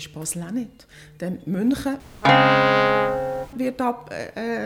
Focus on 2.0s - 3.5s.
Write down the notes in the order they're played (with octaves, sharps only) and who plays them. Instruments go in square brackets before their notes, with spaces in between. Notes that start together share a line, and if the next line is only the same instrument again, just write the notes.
[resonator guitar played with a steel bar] C#3 C4 [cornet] G#3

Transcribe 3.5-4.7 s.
wird ab, äh,